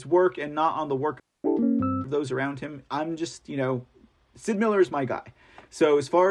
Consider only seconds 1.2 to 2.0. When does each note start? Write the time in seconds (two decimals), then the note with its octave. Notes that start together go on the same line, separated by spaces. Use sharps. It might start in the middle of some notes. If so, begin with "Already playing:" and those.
1.44 D4 E4 G4 A4
1.59 A#3 C#4
1.80 G2 C4 E6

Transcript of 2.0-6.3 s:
of those around him, I'm just, you know, Sid Miller is my guy. So as far